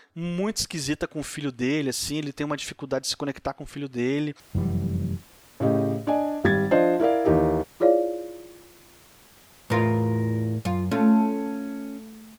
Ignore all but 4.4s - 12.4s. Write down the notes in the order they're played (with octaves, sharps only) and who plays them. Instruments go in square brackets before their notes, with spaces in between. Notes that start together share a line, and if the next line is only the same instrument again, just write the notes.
[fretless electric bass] F1 F#2 E3 G3
[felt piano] A2 C#3 G4 D#5
D4 D5 D#5 G#5
G#1 G3 G#6 A6
F3 D4 F4 C5 D5 D#5
E4 A#4 D5 F5
D#2 E3 D#4 G4 A#4
[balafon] E4 F4 G#4 C#5 D5 F5
[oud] E2 F4 [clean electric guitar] A2 A#4
[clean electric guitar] F#2 [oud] F4
[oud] A3 F4 [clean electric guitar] C#4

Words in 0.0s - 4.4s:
muito esquisita com o filho dele, assim. Ele tem uma dificuldade de se conectar com o filho dele.